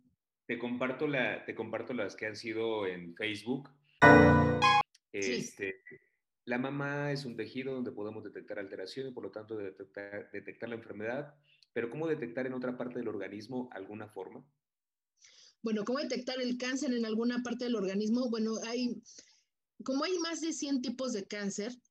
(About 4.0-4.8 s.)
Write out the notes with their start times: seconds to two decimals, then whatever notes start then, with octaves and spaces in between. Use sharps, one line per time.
4.02 F2 A#2 D3 A#3 B4 A#6
4.62 G#5 C6 C#6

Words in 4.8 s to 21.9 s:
Este, La mamá es un tejido donde podemos detectar alteración y por lo tanto detectar, detectar la enfermedad, pero ¿cómo detectar en otra parte del organismo alguna forma? Bueno, ¿cómo detectar el cáncer en alguna parte del organismo? Bueno, hay, como hay más de 100 tipos de cáncer,